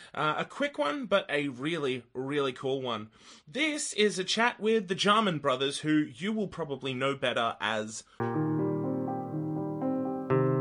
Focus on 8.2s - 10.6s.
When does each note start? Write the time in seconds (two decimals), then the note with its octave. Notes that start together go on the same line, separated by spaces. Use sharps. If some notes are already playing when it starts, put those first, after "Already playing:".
Already playing: A#2 G4
8.34 D#3
8.59 G3
8.84 C4
9.08 G4
9.32 D#3
9.56 G3
9.81 C4
10.05 G4
10.30 C3 D#3